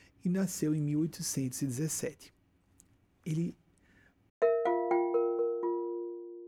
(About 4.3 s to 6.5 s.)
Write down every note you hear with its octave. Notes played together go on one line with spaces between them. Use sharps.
A#4 E5
F4 F5
F4 G5
A#4
A#4
F4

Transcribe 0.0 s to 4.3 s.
e nasceu em 1817. Ele